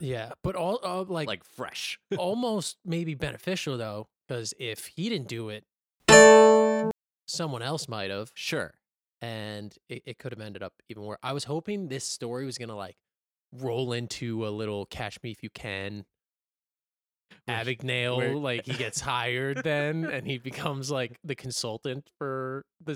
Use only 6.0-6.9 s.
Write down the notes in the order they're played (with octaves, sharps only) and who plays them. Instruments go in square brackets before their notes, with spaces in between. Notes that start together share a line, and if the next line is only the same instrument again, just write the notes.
[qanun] A3 [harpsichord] A4 D5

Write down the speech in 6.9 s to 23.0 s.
someone else might have, Sure. and it, it could have ended up even worse. I was hoping this story was gonna like roll into a little "Catch Me If You Can." Abagnale, where- like he gets hired then, and he becomes like the consultant for the